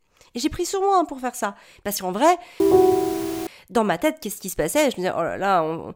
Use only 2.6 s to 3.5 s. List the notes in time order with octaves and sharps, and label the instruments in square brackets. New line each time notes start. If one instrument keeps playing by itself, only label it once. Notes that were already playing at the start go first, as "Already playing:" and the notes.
Already playing: [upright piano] E4 G4
F#4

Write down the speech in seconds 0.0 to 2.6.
Et j'ai pris sur moi hein, pour faire ça. Parce qu'en vrai,